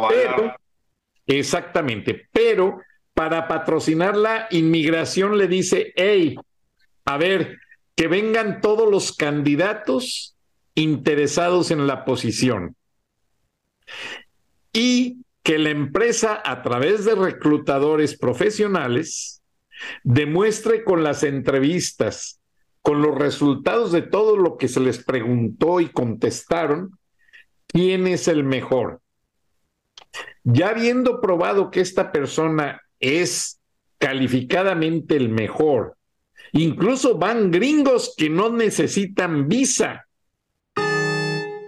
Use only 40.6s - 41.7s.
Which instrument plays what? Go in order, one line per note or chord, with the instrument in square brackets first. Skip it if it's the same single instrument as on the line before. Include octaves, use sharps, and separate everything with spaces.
[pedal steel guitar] D#3 F#3 D#6 [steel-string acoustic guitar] G#4 [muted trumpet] A5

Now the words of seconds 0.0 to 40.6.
Exactamente, pero para patrocinar la inmigración le dice, hey, a ver, que vengan todos los candidatos interesados en la posición. Y que la empresa, a través de reclutadores profesionales, demuestre con las entrevistas, con los resultados de todo lo que se les preguntó y contestaron, quién es el mejor. Ya habiendo probado que esta persona es calificadamente el mejor, incluso van gringos que no necesitan visa,